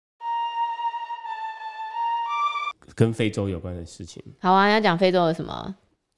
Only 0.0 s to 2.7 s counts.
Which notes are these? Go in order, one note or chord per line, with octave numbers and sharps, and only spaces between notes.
A#5
A5
A5
A#5
D6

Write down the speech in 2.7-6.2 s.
跟非洲有关的事情。好啊，要讲非洲的什么？